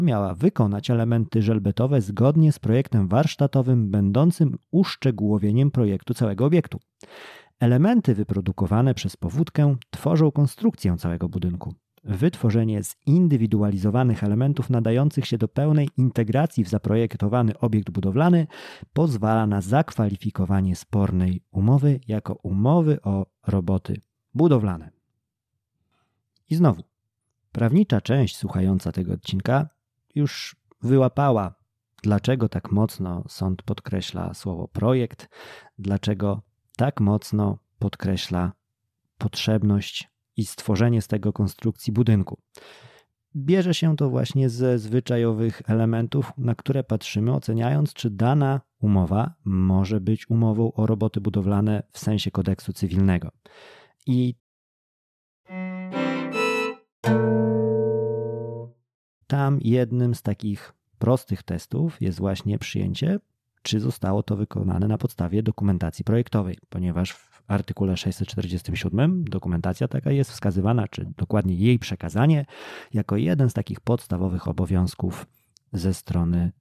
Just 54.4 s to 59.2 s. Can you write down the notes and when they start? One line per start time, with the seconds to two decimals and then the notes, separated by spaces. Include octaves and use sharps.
55.46 F#3
55.92 E3 G3 C4 D4
56.32 G#3 A#3 C4 A4 B4 E6
57.04 A#2 A3